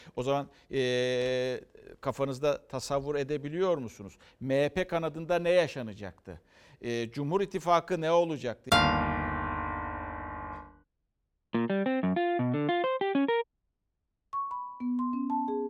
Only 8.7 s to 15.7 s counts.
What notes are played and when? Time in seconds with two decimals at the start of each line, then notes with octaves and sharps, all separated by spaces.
8.72 G1 D#2 F5
11.54 A#2
11.70 G3
11.86 C4
12.03 F#2
12.16 F4
12.39 B2
12.54 D3
12.69 F4
12.84 C5
13.01 G4
13.15 C#4
13.28 A#4
14.33 C#6
14.51 B5
14.80 B3
14.99 C6
15.13 C#4
15.30 A5
15.48 G#4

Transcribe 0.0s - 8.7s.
O zaman e, kafanızda tasavvur edebiliyor musunuz? MHP kanadında ne yaşanacaktı? E, Cumhur İttifakı ne olacaktı?